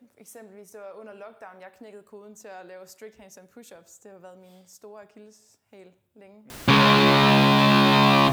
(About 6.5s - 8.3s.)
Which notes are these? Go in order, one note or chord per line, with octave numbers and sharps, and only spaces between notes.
C#3 G#3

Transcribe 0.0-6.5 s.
Eksempelvis, det var under lockdown, jeg knækkede koden til at lave strict handstand push-ups. Det har været min store akilleshæl længe, mm.